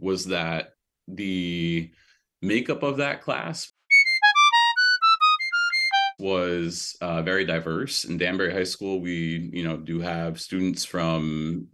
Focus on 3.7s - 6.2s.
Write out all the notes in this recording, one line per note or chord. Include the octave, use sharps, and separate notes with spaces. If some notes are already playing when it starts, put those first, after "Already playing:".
C#7
C7
G#5
D6
A#5
F#6
E6
D#6
C7
F6
C7
G5